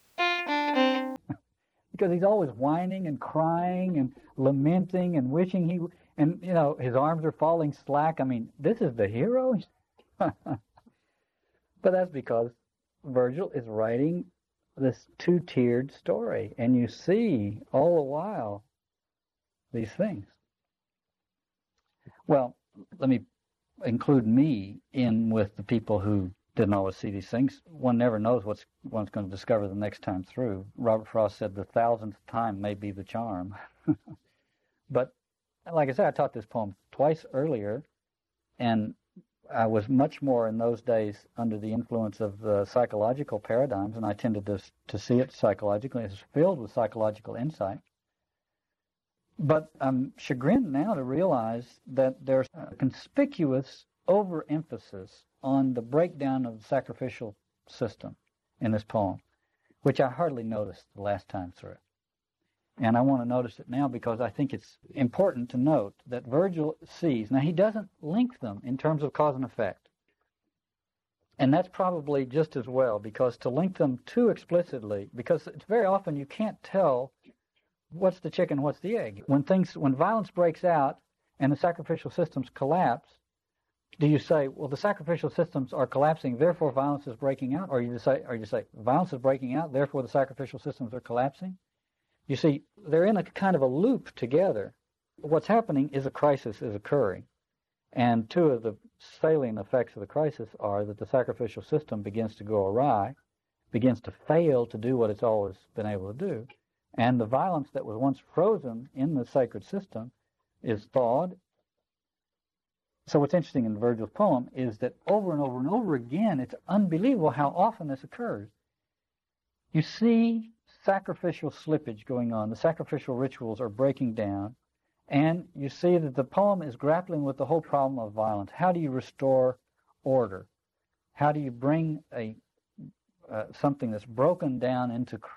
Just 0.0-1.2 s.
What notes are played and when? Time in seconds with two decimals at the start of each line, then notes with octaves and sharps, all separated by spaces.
0.19 F4
0.48 D4
0.75 C4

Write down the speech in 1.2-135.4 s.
because he's always whining and crying and lamenting and wishing he and you know his arms are falling slack. I mean, this is the hero. but that's because Virgil is writing this two tiered story, and you see all the while these things. Well, let me include me in with the people who didn't always see these things. One never knows what one's going to discover the next time through. Robert Frost said the thousandth time may be the charm. but like I said, I taught this poem twice earlier, and I was much more in those days under the influence of the psychological paradigms, and I tended to, to see it psychologically. It's filled with psychological insight. But I'm chagrined now to realize that there's a conspicuous overemphasis on the breakdown of the sacrificial system in this poem, which I hardly noticed the last time through. And I want to notice it now because I think it's important to note that Virgil sees. Now, he doesn't link them in terms of cause and effect. And that's probably just as well because to link them too explicitly, because it's very often you can't tell what's the chicken, what's the egg. When things, when violence breaks out and the sacrificial systems collapse, do you say, well, the sacrificial systems are collapsing, therefore violence is breaking out, or you say, or you say, violence is breaking out, therefore the sacrificial systems are collapsing? You see, they're in a kind of a loop together. What's happening is a crisis is occurring. And two of the salient effects of the crisis are that the sacrificial system begins to go awry, begins to fail to do what it's always been able to do. And the violence that was once frozen in the sacred system is thawed. So what's interesting in Virgil's poem is that over and over and over again, it's unbelievable how often this occurs. You see sacrificial slippage going on. The sacrificial rituals are breaking down. And you see that the poem is grappling with the whole problem of violence. How do you restore order? How do you bring a uh, something that's broken down into